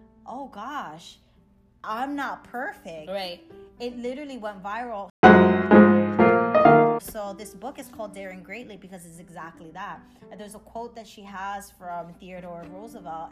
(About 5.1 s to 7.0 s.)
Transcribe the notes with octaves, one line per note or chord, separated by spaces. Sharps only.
F#2 F3 G#3 F#5
G#2 F3 G#3
A#2 F3 A#3 F4
D#5
D#3 A#3 F4 F5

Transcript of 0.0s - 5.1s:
Oh gosh, I'm not perfect. Right. It literally went viral.